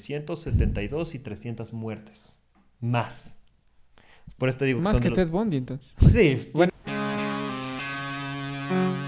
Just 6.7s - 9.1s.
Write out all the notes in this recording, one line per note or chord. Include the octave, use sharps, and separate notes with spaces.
C#3 G#3
C#3
C3
C#3
F#3